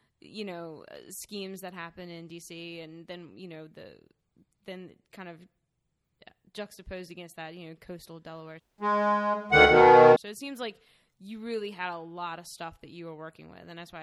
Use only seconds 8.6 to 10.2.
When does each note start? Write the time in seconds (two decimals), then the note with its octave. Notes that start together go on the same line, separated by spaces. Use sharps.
8.81 G#3
9.52 D2 D3 D#3 F#5
9.70 B2 D#3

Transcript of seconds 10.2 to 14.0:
So it seems like you really had a lot of stuff that you were working with, and that's why